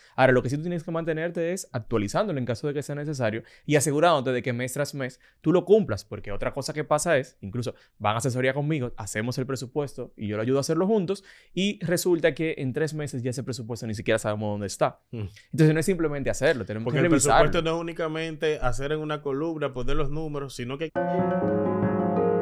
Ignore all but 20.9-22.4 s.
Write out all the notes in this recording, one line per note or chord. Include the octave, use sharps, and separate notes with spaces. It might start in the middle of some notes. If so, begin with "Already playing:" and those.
F3 C#5
F#4
F#3
C#5
G#2 G#3
C#5
G#2 G#3 F#4
F#3 C#5
F3 C#5
G#3 A#4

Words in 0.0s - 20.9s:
Ahora, lo que sí tú tienes que mantenerte es actualizándolo en caso de que sea necesario y asegurándote de que mes tras mes tú lo cumplas, porque otra cosa que pasa es, incluso van a asesoría conmigo, hacemos el presupuesto y yo lo ayudo a hacerlo juntos y resulta que en tres meses ya ese presupuesto ni siquiera sabemos dónde está. Mm. Entonces no es simplemente hacerlo, tenemos porque que revisarlo. el presupuesto no es únicamente hacer en una columna, poner los números, sino que hay